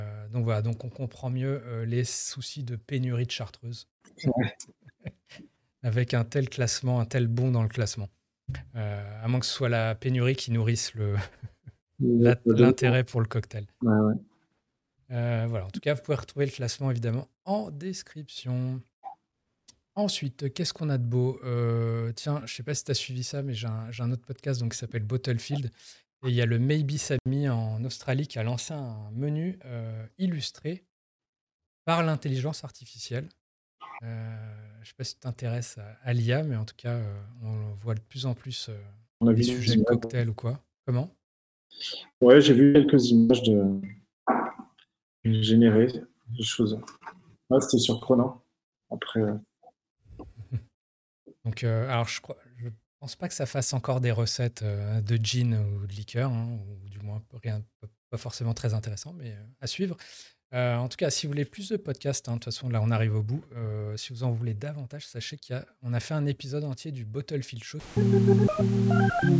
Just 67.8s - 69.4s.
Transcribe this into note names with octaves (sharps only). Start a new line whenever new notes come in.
A#2 G3 G#4
G4
G4
G#4
D#5
A#2 G3
F5
G5
F5
C#3 F3 G5